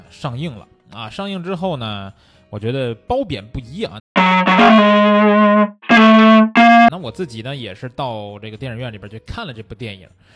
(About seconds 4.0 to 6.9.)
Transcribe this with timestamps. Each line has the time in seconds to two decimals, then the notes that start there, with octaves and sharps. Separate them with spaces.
4.17 F#3
4.47 F#3
4.58 A#3
4.68 A3
4.78 G#3
5.91 A#3
5.96 A3
6.57 A#3